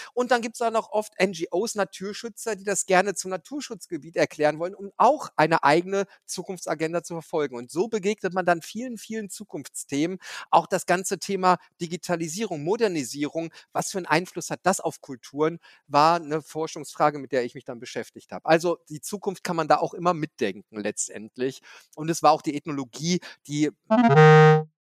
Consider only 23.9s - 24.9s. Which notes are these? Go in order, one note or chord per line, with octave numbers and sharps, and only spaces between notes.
A3
B3
A#3
C#3
D#3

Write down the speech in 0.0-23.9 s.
Und dann gibt es auch noch oft NGOs, Naturschützer, die das gerne zum Naturschutzgebiet erklären wollen, um auch eine eigene Zukunftsagenda zu verfolgen. Und so begegnet man dann vielen, vielen Zukunftsthemen. Auch das ganze Thema Digitalisierung, Modernisierung, was für einen Einfluss hat das auf Kulturen, war eine Forschungsfrage, mit der ich mich dann beschäftigt habe. Also die Zukunft kann man da auch immer mitdenken letztendlich. Und es war auch die Technologie, die